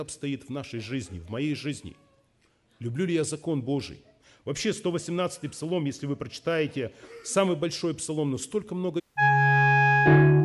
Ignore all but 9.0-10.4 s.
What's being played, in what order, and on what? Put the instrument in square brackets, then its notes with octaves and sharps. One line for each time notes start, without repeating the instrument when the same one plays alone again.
[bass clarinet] C#3 [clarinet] G#5
[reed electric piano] D3 E4 F#4